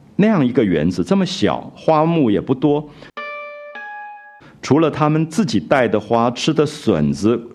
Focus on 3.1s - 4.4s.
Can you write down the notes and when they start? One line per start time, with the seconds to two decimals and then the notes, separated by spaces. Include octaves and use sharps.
3.17 D5
3.75 G#5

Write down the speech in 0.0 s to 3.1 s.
那样一个园子这么小，花木也不多，